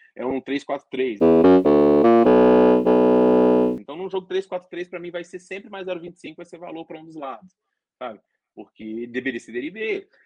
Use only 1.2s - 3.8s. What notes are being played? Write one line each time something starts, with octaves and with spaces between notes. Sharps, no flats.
E2
F#2
D2
A#2
B1
B1